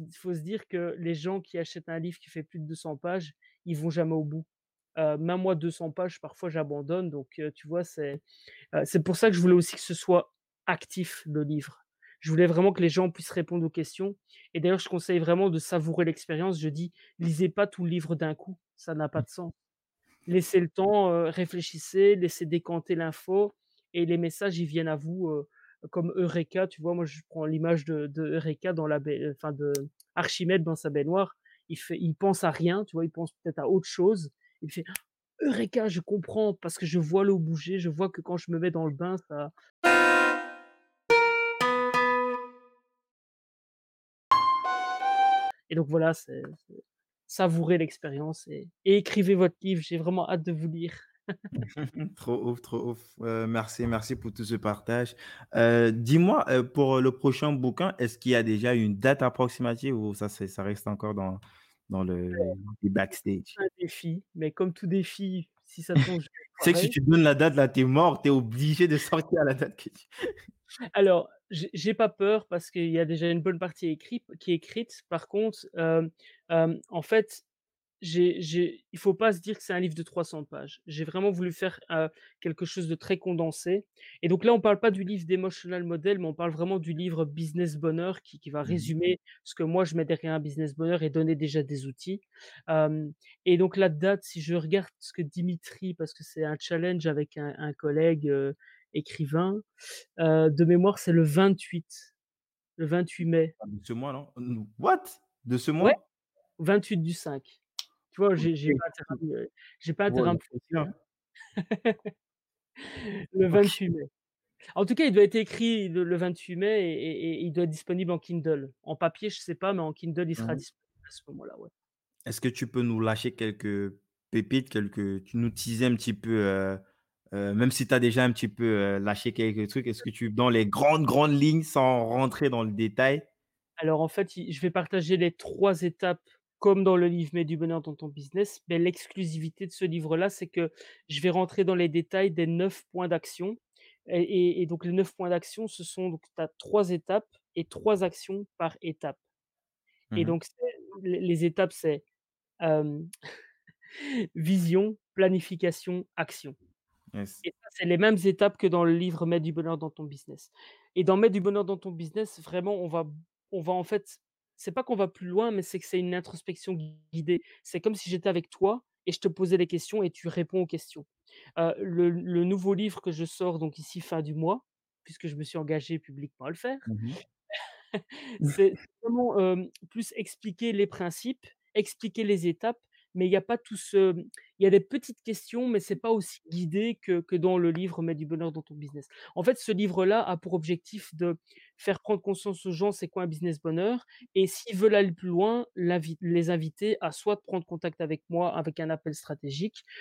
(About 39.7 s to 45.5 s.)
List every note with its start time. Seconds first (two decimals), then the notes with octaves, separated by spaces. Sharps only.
39.84 B3 C4 D#4 F4
41.10 A#4
41.61 B3
41.94 B3
44.31 C6
44.66 F#5
45.03 G5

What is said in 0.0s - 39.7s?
faut, se dire que les gens qui achètent un livre qui fait plus de 200 pages, ils vont jamais au bout. même moi, 200 pages, parfois j'abandonne, donc tu vois, c'est c'est pour ça que je voulais aussi que ce soit actif, le livre. Je voulais vraiment que les gens puissent répondre aux questions. Et d'ailleurs, je conseille vraiment de savourer l'expérience. Je dis, lisez pas tout le livre d'un coup, ça n'a pas de sens laissez le temps, euh, réfléchissez, laissez décanter l'info et les messages ils viennent à vous euh, comme Eureka. Tu vois, moi je prends l'image de, Eureka dans la baie, enfin de Archimède dans sa baignoire. Il fait, il pense à rien, tu vois, il pense peut-être à autre chose. Il fait Eureka, je comprends parce que je vois l'eau bouger, je vois que quand je me mets dans le bain, ça.